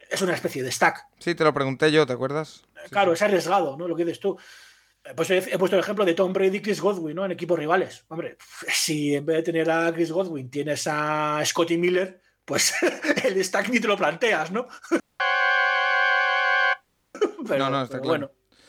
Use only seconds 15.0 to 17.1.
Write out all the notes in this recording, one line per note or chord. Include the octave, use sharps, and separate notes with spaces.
C5 C#5 F#5 G5